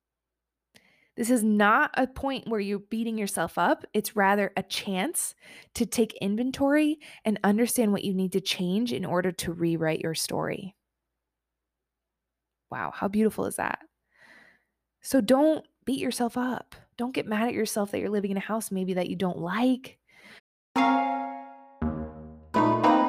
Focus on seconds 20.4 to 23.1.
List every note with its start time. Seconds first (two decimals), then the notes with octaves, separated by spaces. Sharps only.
20.76 C4 A#4 C#5 F5 G#5
21.82 D#2
22.54 A#2 A3 D#4 B4
22.83 A#3 C4 D#4 B4 A#5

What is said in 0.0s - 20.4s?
This is not a point where you're beating yourself up. It's rather a chance to take inventory and understand what you need to change in order to rewrite your story. Wow, how beautiful is that? So don't beat yourself up. Don't get mad at yourself that you're living in a house maybe that you don't like.